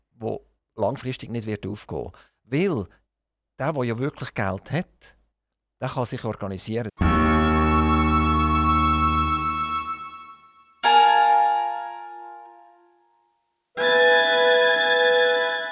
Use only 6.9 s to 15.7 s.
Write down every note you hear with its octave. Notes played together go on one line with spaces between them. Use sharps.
D#2 C#6 E6
F4 A#4 G#5 A5
B4 E5 G#5 A6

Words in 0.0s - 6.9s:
das langfristig nicht wird aufgehen Weil der, der ja wirklich Geld hat, der kann sich organisieren.